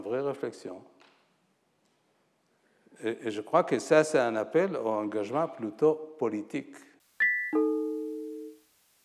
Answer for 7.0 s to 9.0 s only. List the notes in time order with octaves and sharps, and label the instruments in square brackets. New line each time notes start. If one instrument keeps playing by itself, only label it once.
[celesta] A6 B6
D#4 A4